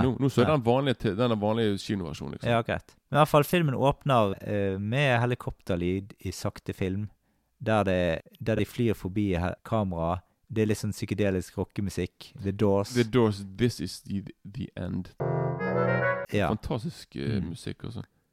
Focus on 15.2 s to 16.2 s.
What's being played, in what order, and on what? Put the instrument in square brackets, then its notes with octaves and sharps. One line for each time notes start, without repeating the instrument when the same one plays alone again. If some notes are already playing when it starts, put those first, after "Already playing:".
Already playing: [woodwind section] F2 C3 D#3
E2 B2 F#3 G#4 A#4
A4 B4
A#4 C5
B4 C#5